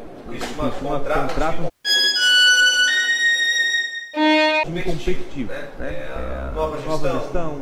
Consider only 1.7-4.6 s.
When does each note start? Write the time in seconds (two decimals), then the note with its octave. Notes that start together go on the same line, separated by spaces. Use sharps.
1.86 G#6
2.18 F#6
2.91 A#6
4.16 D#4